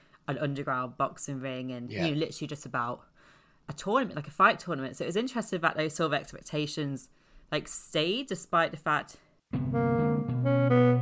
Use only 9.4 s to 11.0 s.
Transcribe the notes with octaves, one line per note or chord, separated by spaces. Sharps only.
G1 C3 B3
A#3
D3 G#3 C4
B2
C#4
B3